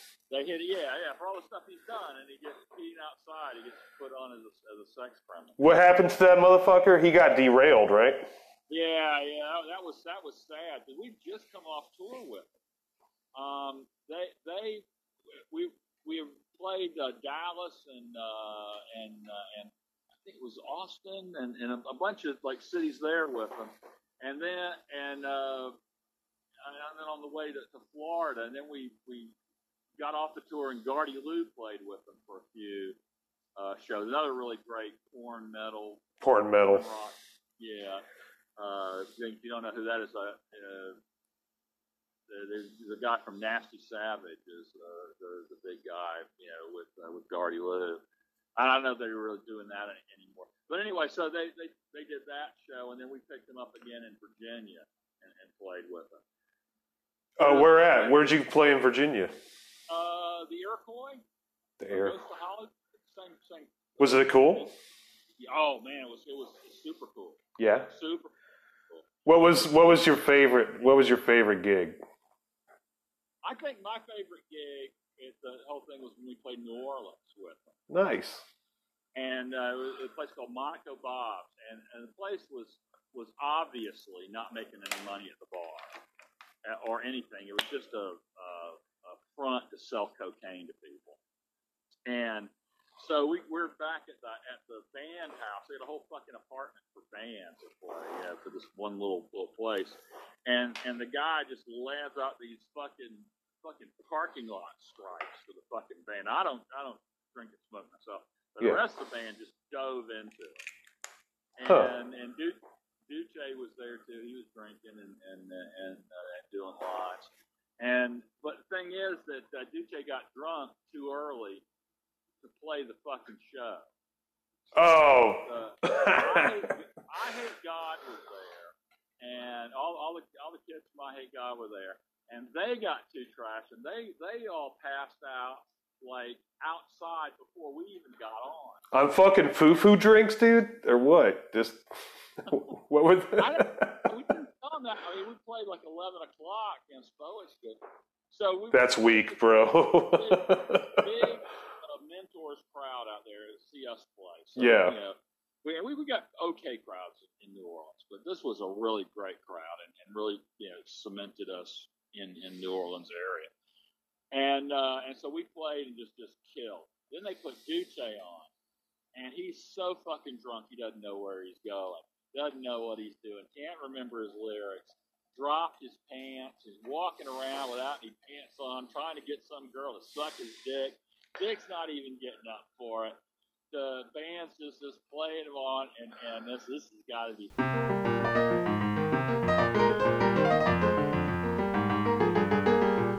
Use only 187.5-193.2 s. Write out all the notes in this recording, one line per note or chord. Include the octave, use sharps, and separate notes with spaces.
C3
A#3
G3
A#2
A#2 D5
A#3 D#5
F3
G#2
G#2
D#3
C3
A#3
F2
D#5
A#2 D5
G#3 A#4
G#3
C5
A#2
G3 A#4
D#3 C5
F5
A#3 D#5
D#5
F2 D5
G#3 C5
D3
F2
F2
A#3
G3
G#2
G#2
A#3 A#4
F3 G#4
G2 G#4
G2 G#4
A#3 G#4
G3
A#2